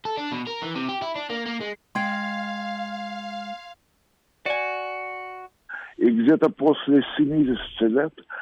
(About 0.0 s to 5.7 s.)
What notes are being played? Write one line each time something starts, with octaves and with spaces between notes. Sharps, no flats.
A4
D4
B2
A#4
E3
C3
G4
E4
D4
A#3
A#3
G#3
G#3 F5 G5 C6 G#6 C7
F#4 D5 G#5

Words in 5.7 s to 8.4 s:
И где-то после 70 лет